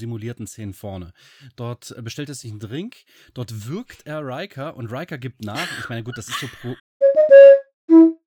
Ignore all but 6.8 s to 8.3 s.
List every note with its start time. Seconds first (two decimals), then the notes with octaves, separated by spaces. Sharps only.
7.01 C#5
7.16 D#5
7.30 C#5
7.90 E4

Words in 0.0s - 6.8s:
simulierten Szenen vorne. Dort bestellt er sich einen Drink, dort wirkt er Riker und Riker gibt nach. Ich meine, gut, das ist so pro